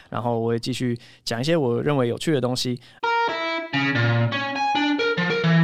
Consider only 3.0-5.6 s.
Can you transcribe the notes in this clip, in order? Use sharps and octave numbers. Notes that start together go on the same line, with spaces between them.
A#4
E4
C#3
A#2
C#4
G#5
D4
A#4
F3
A#4
E3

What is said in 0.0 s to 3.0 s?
然后我会继续讲一些我认为有趣的东西。